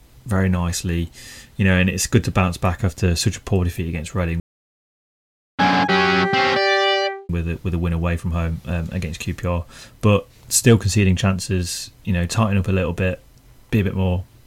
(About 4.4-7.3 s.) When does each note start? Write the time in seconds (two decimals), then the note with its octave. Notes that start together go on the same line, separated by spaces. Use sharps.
5.59 F#2 D3 G#5
5.89 F#3 C#4 G4
6.33 C4 C#4
6.56 D5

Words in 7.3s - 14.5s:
with a, with a win away from home um, against QPR, but still conceding chances, you know, tighten up a little bit, be a bit more